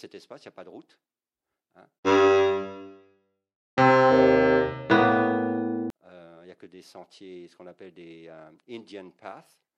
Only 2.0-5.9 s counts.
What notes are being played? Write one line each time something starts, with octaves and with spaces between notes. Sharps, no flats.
G2
C3 C4
D#2
A2 A#3 B3